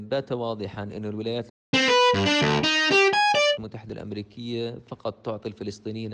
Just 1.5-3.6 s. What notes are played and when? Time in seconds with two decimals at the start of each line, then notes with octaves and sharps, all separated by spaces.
1.74 C4
1.88 B4
2.14 G2
2.26 D4
2.42 D2
2.63 D#4
2.91 G4
3.13 G#5
3.35 D5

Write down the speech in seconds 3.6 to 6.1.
المتحدة الأمريكية فقط تعطي الفلسطينيين